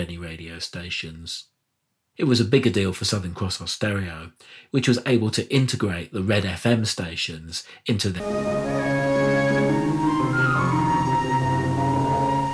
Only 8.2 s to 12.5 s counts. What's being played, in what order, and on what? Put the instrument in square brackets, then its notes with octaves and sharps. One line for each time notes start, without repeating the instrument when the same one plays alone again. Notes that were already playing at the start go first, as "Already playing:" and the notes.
Already playing: [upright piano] G#3 [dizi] D#5
[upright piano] C#2
C#2
[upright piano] C#3 [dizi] C#5
[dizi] D#5
[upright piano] C#3 [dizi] C#5
[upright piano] C#3
G#3
C#3
G#3
[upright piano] D#3 [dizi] A#5
[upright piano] D#3
[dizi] A#5
[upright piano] D#3 [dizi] C6
[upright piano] C3
[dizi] F6
[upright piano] C3
[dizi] D#6
[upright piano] F2 [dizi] C6 C#6
[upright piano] D#3 [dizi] A#5
[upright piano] C3
C3
C3
F#1
C3
[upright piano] C#3 [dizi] A#5
[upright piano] F1
C#3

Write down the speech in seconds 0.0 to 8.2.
any radio stations. It was a bigger deal for Southern Cross Austereo, which was able to integrate the Red FM stations into the